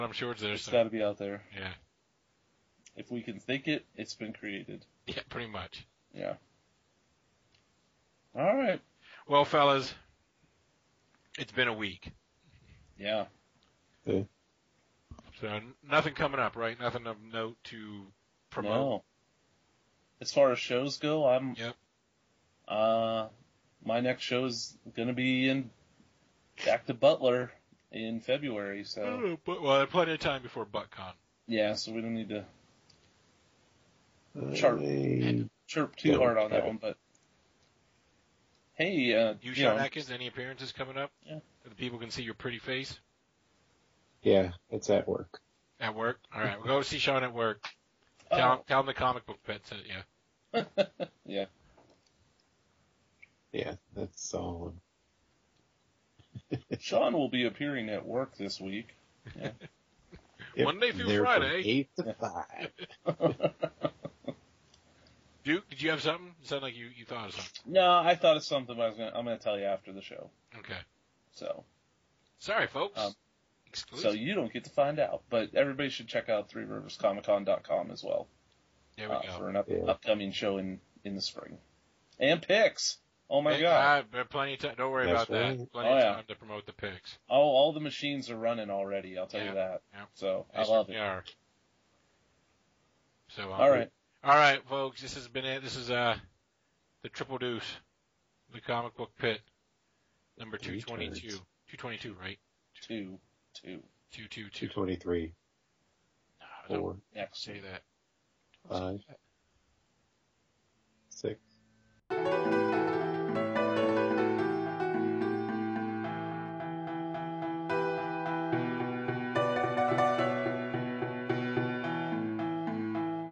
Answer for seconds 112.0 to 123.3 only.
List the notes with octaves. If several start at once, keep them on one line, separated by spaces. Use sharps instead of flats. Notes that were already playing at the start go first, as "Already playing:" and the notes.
F#4 A4
E3
C#5
G4 B4
A2
G4 B4
B4
E3 F#4 A4
A4
G4
E3
G4
A2
C#5 E5
A2 B4 D5
A4 C#5
A2
A4
G4 B4
A2
F#4 A4
E3 G4
E3
F#4
A2
A2 G4
A2
A2
E3
E3
E3
E3
E3
E3
E3 G4 B4
E3
E3
B2
B2
B2
B2 B4 D5
D5 F#5
B2
D5 F#5
B2 E5
D5 F#5
B2 C#5 E5
B2
B2
B2
B2
B2
E3
A2
E3
A2
E3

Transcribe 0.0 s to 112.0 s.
I'm sure it's there. It's So. got to be out there. Yeah, If we can think it, it's been created. yeah, pretty much. Yeah. All right. Well, fellas, it's been a week, Yeah. so nothing coming up, right? Nothing of note to promote. No. As far as shows go, I'm. Yep. Uh, my next show is gonna be in back to Butler in February. So Oh, but well, plenty of time before ButtCon. yeah, so we don't need to Sharp. I- chirp too hard on that one. But hey, uh, You, you Sean know, Atkins, any appearances coming up? Yeah. So the people can see your pretty face yeah, it's at work. at work. All right, we'll go see Sean at work. oh, Tell, him, tell him the comic book pet sent you. yeah, Yeah, that's solid. Sean will be appearing at work this week. If Monday through they're from Friday. eight to five. Duke, did you have something? It sounded like you, you thought of something. no, I thought of something, but I was gonna, I'm gonna tell you after the show. Okay. So, Sorry, folks. Um, so you don't get to find out, but everybody should check out Three Rivers Comic Con.com as well. there we uh, go. for an up, Yeah. upcoming show in in the spring. And picks. Oh my Hey, god! uh, but plenty of time. Don't worry That's about that. Plenty Oh, of yeah. time to promote the picks. Oh, all the machines are running already. I'll tell Yeah, you that. yeah. So I love it. Are. So, um, All right. All right, folks. This has been it. This is uh the triple deuce, the comic book pit, number two Three twenty two. turds. Two twenty two, right? Two, two. Two two two. 223, No, don't 4, Next. say that. 5, 6,